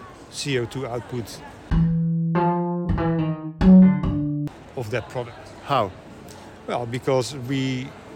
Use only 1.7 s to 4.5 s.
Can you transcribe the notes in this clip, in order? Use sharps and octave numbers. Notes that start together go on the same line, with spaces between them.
E3
F3
D#3
E3
D#3
F#3
D3
D3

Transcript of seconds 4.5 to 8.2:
of that product. How? Well, because we